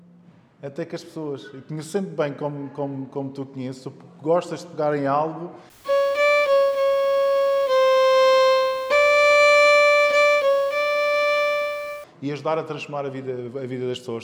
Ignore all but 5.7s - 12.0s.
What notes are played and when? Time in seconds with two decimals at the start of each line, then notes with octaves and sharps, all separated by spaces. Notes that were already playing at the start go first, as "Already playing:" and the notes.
5.87 C#5
6.17 D5
6.47 C#5
6.77 C#5
7.69 C5
8.91 D5
10.12 D5
10.43 C#5
10.73 D5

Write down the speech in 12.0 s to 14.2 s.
e ajudar a transformar a vida, a vida das pessoas.